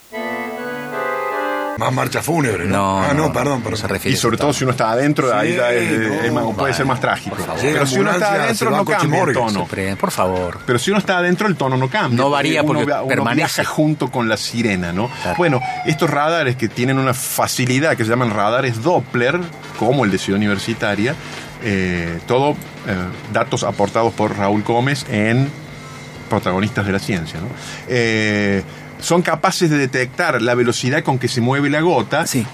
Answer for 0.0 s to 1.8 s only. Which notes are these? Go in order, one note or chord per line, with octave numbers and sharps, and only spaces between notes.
A#2 A#3 B3 A4 E5 B5
D3 B3 B4 C#5 F#6
G4 G#4 B4 C5 E5 A5
D4 G4 C5 D5 G#5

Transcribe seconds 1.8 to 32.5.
Más marcha fúnebre, ¿no? No, ah, no, no, perdón, no perdón. se refiere. Y sobre todo si uno está adentro, ahí ya es- es puede ser más trágico. Pero si uno está adentro no cambia el tono. Siempre, Por favor. Pero si uno está adentro, el tono no cambia. No varía uno porque uno permanece. viaja junto con la sirena, ¿no? Claro. Bueno, estos radares que tienen una facilidad que se llaman radares Doppler, como el de Ciudad Universitaria, eh, todo eh, datos aportados por Raúl Gómez en Protagonistas de la Ciencia, ¿no? Eh, son capaces de detectar la velocidad con que se mueve la gota, Sí.